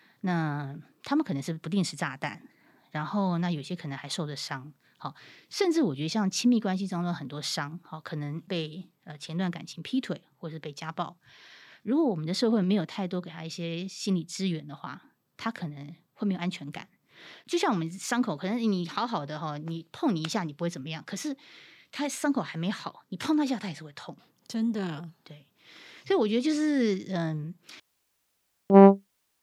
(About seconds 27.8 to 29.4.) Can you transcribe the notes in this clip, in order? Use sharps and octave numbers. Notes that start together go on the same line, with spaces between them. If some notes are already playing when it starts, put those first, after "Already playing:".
G3